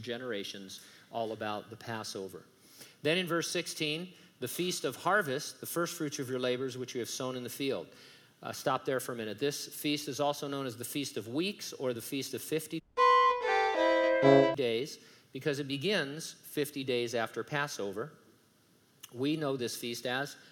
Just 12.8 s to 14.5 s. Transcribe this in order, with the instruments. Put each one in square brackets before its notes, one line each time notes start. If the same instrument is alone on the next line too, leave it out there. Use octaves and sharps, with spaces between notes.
[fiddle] B4 [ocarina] C6
[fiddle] G4 A4 [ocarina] B4
[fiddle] E4 D#5 [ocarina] C5
[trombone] C#3 [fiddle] E4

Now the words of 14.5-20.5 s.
Days because it begins 50 days after Passover. We know this feast as